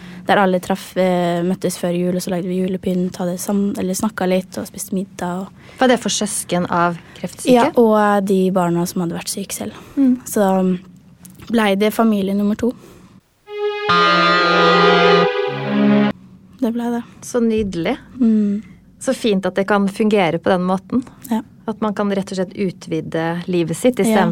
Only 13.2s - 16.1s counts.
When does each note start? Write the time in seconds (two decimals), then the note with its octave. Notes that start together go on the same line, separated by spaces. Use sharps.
13.45 G#4
13.89 F3 E4 D5
14.31 G4 G#4 B4
15.46 C#3 G#3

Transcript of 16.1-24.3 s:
Det blei det. Så nydelig. Mm. Så fint at det kan fungere på den måten. Ja. At man kan rett og slett utvide livet sitt Ja.